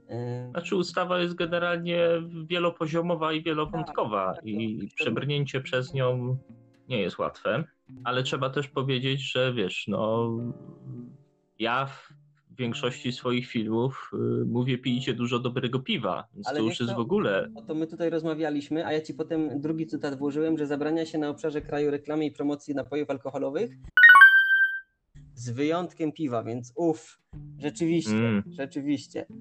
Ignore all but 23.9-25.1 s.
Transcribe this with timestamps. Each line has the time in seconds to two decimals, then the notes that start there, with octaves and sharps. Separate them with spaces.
23.97 F#6
24.03 A#6
24.09 F#6
24.15 C#6
24.21 G6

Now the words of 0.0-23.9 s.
Znaczy ustawa jest generalnie wielopoziomowa i wielowątkowa tak, tak, i no, przebrnięcie przez nią nie jest łatwe, ale trzeba też powiedzieć, że wiesz, no ja w większości swoich filmów y, mówię pijcie dużo dobrego piwa, więc Ale to już jest w ogóle... O to my tutaj rozmawialiśmy, a ja ci potem drugi cytat włożyłem, że zabrania się na obszarze kraju reklamy i promocji napojów alkoholowych